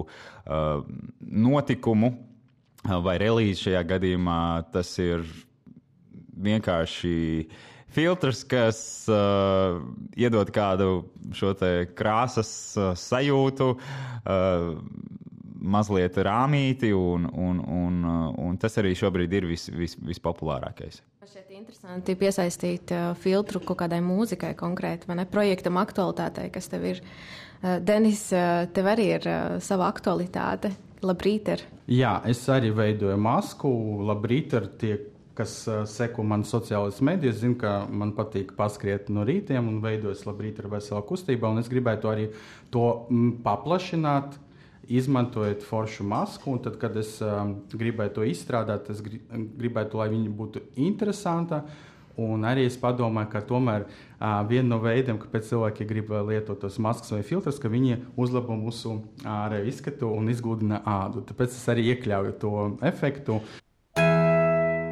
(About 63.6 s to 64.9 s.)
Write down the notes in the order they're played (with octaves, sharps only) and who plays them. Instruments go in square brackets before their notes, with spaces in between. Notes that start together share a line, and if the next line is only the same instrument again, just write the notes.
[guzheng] E2 G#5 [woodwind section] E5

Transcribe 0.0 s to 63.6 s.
uh, notikumu vai relīzi šajā gadījumā. Tas ir vienkārši filtrs, kas uh, iedod kādu šo krāsas uh, sajūtu, uh, mazliet rāmīti, un, un, un, uh, un tas arī šobrīd ir vis, vis, vispopulārākais. Man šķiet interesanti piesaistīt uh, filtru kaut kādai mūzikai konkrēti, vai ne projektam aktualitātei, kas tev ir. Uh, Denis, tev arī ir sava aktualitāte. Labrīt! Ir. Jā, es arī veidoju masku. Labrīt! Tiek kas uh, seko man sociālajās medijos, zina, ka man patīk paskriet no rītiem un veidojas labrīt ar veselu kustību. Es gribētu arī to m, paplašināt, izmantojot foršu masku. Tad, kad es uh, gribēju to izstrādāt, es gribētu, lai viņa būtu interesanta Un arī es padomāju, ka tomēr uh, viena no veidiem, kāpēc cilvēki grib lietot tos maskas vai filtrus, ka viņi uzlabo mūsu ārēju izskatu un izgludina ādu. Tāpēc es arī iekļauju to efektu.